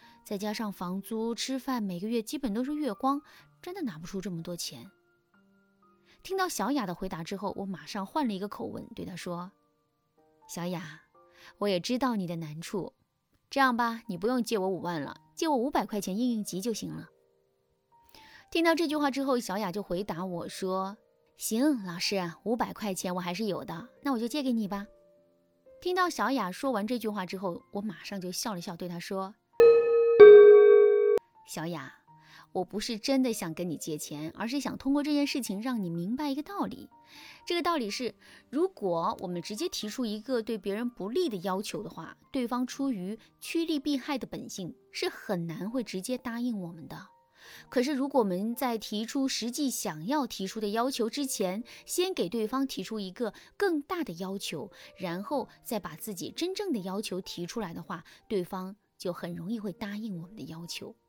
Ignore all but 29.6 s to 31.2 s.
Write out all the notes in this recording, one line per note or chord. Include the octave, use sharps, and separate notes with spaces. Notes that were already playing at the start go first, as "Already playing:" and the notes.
Already playing: A#4
G#4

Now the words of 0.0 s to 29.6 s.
再加上房租、吃饭，每个月基本都是月光，真的拿不出这么多钱。听到小雅的回答之后，我马上换了一个口吻对她说：“小雅，我也知道你的难处，这样吧，你不用借我五万了，借我五百块钱应应急就行了。”听到这句话之后，小雅就回答我说：“行，老师，五百块钱我还是有的，那我就借给你吧。”听到小雅说完这句话之后，我马上就笑了笑，对她说